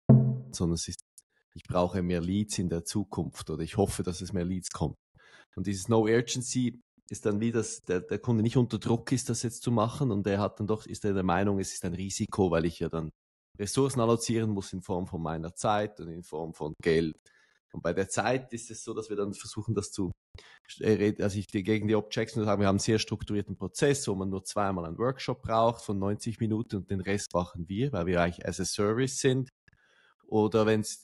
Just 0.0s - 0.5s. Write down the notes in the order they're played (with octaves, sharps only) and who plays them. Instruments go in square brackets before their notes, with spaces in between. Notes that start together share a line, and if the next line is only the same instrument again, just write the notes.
[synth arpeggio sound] C3 A3